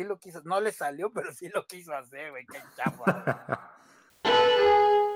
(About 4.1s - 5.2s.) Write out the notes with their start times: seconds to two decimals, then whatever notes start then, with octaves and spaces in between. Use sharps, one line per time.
4.24 A4 B4
4.57 G#4